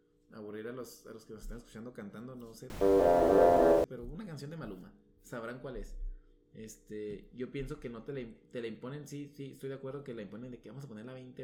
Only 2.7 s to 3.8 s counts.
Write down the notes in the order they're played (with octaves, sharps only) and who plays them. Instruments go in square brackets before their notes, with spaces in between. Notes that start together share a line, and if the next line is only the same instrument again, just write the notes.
[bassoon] G2
F2
E2
G2
F2
E2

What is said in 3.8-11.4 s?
pero una canción de Maluma, sabrán cuál es. Este, yo pienso que no te la, imponen, sí, sí, estoy de acuerdo que la imponen de que vamos a ponerla 20